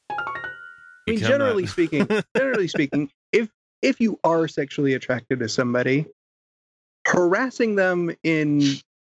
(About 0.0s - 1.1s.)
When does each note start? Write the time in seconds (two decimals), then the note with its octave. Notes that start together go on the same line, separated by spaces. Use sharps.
0.10 G#5
0.18 F6
0.27 C#6
0.35 A#6
0.44 F#6